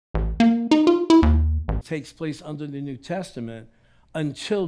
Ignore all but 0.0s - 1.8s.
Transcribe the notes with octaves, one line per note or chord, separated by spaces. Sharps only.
A1
A#3
D#4
F4
E4
D#2
A1